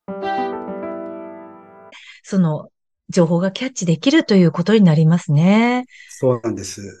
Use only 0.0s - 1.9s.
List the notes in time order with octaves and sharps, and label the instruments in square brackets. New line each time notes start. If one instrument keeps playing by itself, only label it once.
[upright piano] G3
[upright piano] E4 [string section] G4
[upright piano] B3
A4
G3
E4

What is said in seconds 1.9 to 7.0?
その、情報がキャッチできるということになりますね。そうなんです。